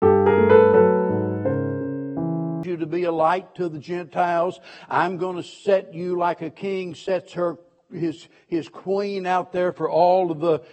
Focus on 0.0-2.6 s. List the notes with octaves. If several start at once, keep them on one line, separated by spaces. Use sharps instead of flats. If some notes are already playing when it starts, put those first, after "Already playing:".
G2 G4 A4
G#4 A#4
A3
A4 B4
F#3 A4 B4
G#2
C#3 A#4 C5
C#3
E3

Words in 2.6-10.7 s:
you to be a light to the Gentiles. I'm going to set you like a king sets her his his queen out there for all of the